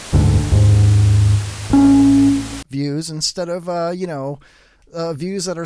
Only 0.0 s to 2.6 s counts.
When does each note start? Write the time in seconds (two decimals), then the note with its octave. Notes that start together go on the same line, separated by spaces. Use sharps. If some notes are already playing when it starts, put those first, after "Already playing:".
0.13 F#1 D2 G#2 D3
0.52 D#2 G#2
1.70 A1 C#4